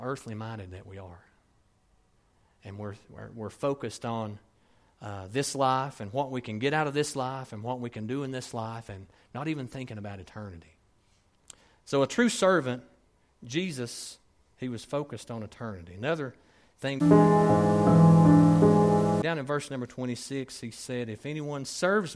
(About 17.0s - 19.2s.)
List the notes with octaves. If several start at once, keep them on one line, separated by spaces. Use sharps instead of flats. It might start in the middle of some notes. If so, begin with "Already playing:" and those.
Already playing: E3 D4
G#3
G#2
E3
D4
G#3